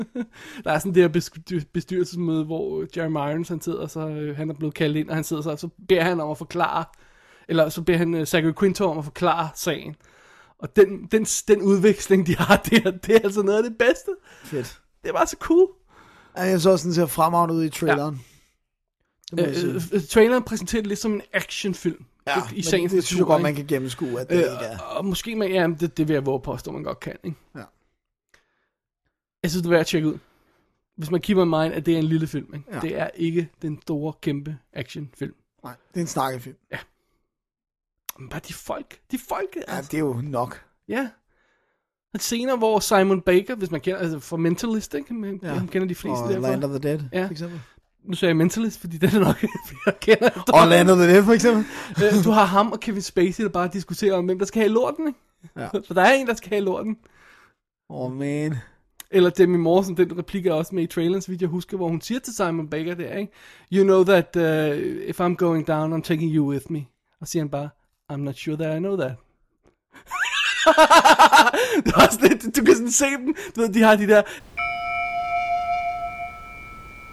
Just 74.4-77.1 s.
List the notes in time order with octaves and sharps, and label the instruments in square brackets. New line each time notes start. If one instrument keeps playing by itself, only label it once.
[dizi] F5 [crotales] E6 C#7 D7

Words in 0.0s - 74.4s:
der er sådan det her bestyr- bestyrelsesmøde, hvor Jeremy Irons, han sidder, så øh, han er blevet kaldt ind, og han sidder så, så beder han om at forklare, eller så beder han uh, Zachary Quinto om at forklare sagen. Og den, den, den udveksling, de har der, det er altså noget af det bedste. Fedt. Det er bare så cool. Ja, Jeg så også, den ser fremragende ud i traileren. Ja. Øh, øh, traileren præsenterer det lidt som en actionfilm. Ja, i sagens det, det synes jeg godt, man kan gennemskue, at det ikke er. Øh, og måske man, ja, det, det vil jeg våge påstå, man godt kan, ikke? Ja. Jeg synes, det er værd at tjekke ud. Hvis man keeper in mind, at det er en lille film, ikke? Ja. Det er ikke den store, kæmpe actionfilm. Nej, det er en snakkefilm. Men bare de folk, de folk, Ja, altså, det er jo nok. ja. Senere, hvor Simon Baker, hvis man kender, altså for Mentalist, ikke? Man, Ja. ja. kender de fleste Og derfra. Land of the Dead, Ja. for eksempel. Nu siger jeg Mentalist, fordi det er nok, jeg kender. Og Land of the Dead, for eksempel. Øh, du har ham og Kevin Spacey, der bare diskuterer om, hvem der skal have lorten, ikke? Ja. For der er en, der skal have lorten. Åh, oh, man. Eller Demi Moore, som den replik er også med i traileren, så vidt jeg husker, hvor hun siger til Simon Baker der, ikke? You know that uh, if I'm going down, I'm taking you with me. Og siger han bare, I'm not sure that I know that. det er også lidt, du kan sådan se dem, du ved, de har de der